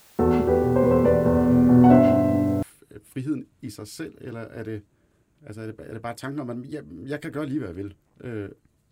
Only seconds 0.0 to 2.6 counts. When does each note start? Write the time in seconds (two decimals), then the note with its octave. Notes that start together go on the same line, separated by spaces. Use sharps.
0.19 E2 F#4 A4
0.40 E2
0.47 G4 B4
0.62 B2
0.76 C5
0.83 E2 B4
0.91 A4 C5
1.04 E2 B4 D5
1.25 E2
1.47 B2
1.69 B2
1.84 F#5
1.90 G2 C5 E5
2.11 G2
2.33 G2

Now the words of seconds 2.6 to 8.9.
friheden i sig selv, eller er det, altså er det, er det bare tanken om, at jeg, jeg kan gøre lige, hvad jeg vil? Øh,